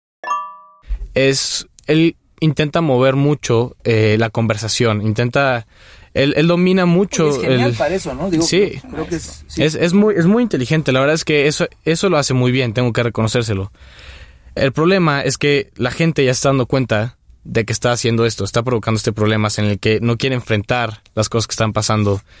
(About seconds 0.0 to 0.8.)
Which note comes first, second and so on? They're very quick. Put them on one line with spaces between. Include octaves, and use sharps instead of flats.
D#5 B5 D6